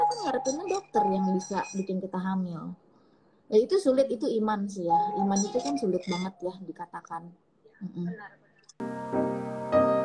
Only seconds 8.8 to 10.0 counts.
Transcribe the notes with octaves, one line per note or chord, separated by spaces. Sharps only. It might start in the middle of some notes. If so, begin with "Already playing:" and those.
Already playing: C3 G3 A#3 D#4
C3 G3 A#3 D#4
C3 G3 A#3 D#4 D#5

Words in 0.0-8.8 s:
kan ngarepinnya dokter yang bisa bikin kita hamil. Ya itu sulit. Itu iman sih ya. Iman itu kan sulit banget ya dikatakan. Mm-mm. Benar.